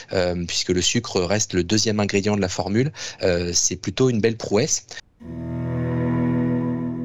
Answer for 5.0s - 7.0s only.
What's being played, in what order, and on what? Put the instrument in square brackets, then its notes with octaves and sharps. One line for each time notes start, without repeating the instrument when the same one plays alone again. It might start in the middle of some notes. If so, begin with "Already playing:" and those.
[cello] E2 B2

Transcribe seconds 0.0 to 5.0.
euh, puisque le sucre reste le deuxième ingrédient de la formule, c'est plutôt une belle prouesse.